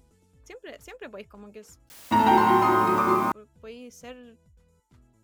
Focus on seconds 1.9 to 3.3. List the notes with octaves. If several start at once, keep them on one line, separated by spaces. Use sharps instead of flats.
A2 A#5
A5
G5 A#5
F#3
A5 C6
F#3
C6 D#6
F#3
F#3 D#6
D6
F#3 C6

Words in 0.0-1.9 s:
Siempre, siempre podéis, como que